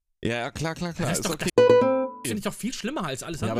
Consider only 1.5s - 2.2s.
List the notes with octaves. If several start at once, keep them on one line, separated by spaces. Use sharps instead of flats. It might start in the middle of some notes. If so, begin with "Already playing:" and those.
B4
B4
C4